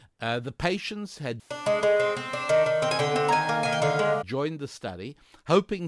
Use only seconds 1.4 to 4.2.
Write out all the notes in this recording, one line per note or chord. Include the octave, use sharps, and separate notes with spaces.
D4
G#3
G#3
C4
C4
D4
D#3
D#3
C4 G5
G#5
D3 G5
C4
A#5
D#3 G#5
A#3
D#3 G#5
G5
D3 F5
G#3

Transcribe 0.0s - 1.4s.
Uh, the patients had